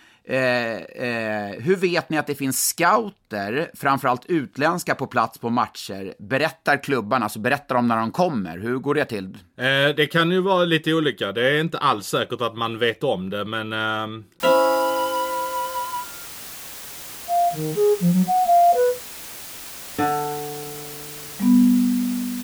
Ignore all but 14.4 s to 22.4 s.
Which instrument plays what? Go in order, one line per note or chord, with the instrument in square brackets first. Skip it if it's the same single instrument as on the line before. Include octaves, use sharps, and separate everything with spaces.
[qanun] C#4 E4 E5 [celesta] C5 [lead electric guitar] B5 [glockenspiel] F6 F7
[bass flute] F5
D#3
G#4
F3
F#3
F#5
F5
B4
[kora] D3
[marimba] G3 B3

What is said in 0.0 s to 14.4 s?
Eh, eh, hur vet ni att det finns scouter, framförallt utländska, på plats på matcher? Berättar klubbarna, alltså berättar de när de kommer? Hur går det till? Eh, det kan ju vara lite olika. Det är inte alls säkert att man vet om det, men eh,